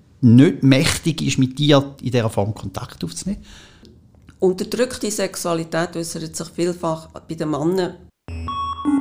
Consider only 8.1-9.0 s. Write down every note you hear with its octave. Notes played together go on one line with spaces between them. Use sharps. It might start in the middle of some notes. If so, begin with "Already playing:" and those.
E2
C#6
C#4 D4